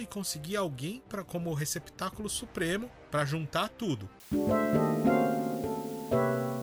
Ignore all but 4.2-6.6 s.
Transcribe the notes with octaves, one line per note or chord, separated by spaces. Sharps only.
G#3 D4 F#4
A3 C5 E5
D#3 A#3 G4 A4 D#5
A#3 C4 C#4 F#4 C5 F5
A4
C3 A#3 G4 B4 C#5 E5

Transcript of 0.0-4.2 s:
e conseguir alguém para como receptáculo supremo para juntar tudo.